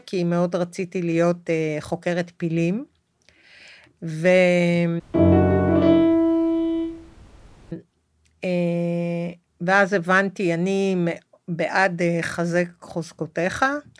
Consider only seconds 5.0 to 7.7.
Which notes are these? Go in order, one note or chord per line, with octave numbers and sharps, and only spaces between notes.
F#1 F#2 D3 E4
F#4
F#4
E4
D4
E4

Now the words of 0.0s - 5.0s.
כי מאוד רציתי להיות אה, חוקרת פילים, ו...